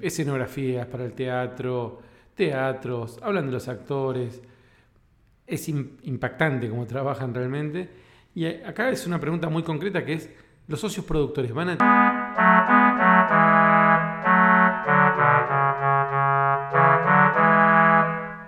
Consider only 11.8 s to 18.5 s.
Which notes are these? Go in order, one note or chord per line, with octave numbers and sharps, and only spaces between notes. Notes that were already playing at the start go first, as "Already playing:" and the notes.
Already playing: G#3 B3
F#3 A3
G#3 B3
F#3 A3
E3 G#3
F#3 A3
D3 F#3
B2 D3
C#3
C#3
C#3
C#3 E3
D3 F#3
E3 G#3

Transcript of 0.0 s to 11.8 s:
escenografías para el teatro, teatros, hablan de los actores. es impactante cómo trabajan realmente. Y acá es una pregunta muy concreta que es, ¿los socios productores van a